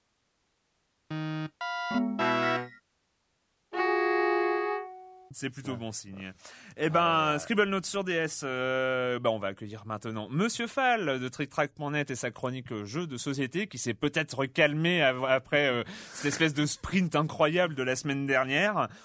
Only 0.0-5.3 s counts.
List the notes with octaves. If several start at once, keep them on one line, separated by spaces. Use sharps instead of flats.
D#3
F5 B5
G#3 B3
B2 E4 E5
F6 A#6 B6
F4 F#4 G#4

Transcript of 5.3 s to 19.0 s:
C'est plutôt bon signe. Eh ben, Scribble Note sur DS, euh, bah, on va accueillir maintenant Monsieur Fall de TrickTrack.net et sa chronique euh, jeux de société qui s'est peut-être calmé après euh, cette espèce de sprint incroyable de la semaine dernière.